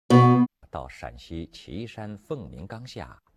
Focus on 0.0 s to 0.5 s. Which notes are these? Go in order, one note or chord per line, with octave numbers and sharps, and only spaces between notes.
B2